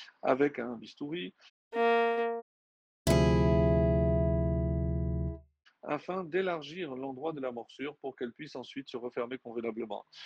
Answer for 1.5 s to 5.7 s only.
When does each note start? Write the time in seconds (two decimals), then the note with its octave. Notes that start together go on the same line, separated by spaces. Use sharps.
1.74 A#3
3.07 D2 C3 F3 E4 G#4